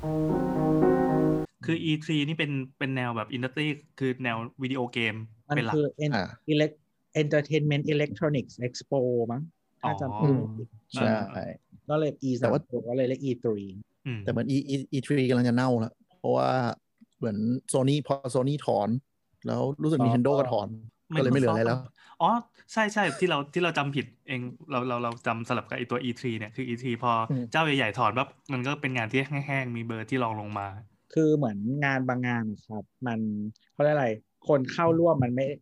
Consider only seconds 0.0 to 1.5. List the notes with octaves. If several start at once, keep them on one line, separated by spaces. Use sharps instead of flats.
D#3
F#3 C4 F#4
D#3
F#3 C4 F#4
D#3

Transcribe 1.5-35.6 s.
คือ E3 นี่เป็นเป็นแนวแบบ industry คือแนววิดีโอเกม มันเป็นหลักคือ en- อ่า elect entertainment electronics expo มั้งถ้าจำอ๋อไม่ผิดใช่ ก็เลย E แต่สามว่าตัวก็เลยเรียก E3 อืมแต่เหมือน E E E3 กำลังจะเน่าแล้ว เพราะว่า เหมือน Sony พอ Sony ถอน แล้วรู้สึกอ๋อ Nintendo ก็ถอน ก็เลยไม่เหลืออะไรแล้วอ๋อ ใช่ใช่ที่เราที่เราจำผิดเองเราเราเราจำสลับกับไอตัว E3 เนี่ยคือ E3 พออมเจ้าใหญ่ๆถอนปั๊บมันก็เป็นงานที่แห้งๆ มีเบอร์ที่รองลงมา คือเหมือนงานบางงานนะครับ มันเขาเรียกอะไรคนเข้าร่วมมันไม่